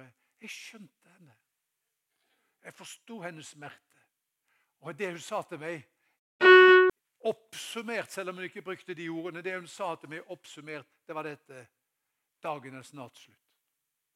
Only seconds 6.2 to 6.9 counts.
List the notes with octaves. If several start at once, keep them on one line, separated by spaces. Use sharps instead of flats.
F#4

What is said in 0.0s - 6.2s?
Jeg skjønte henne. Jeg forsto hennes smerte. Og det hun sa til meg,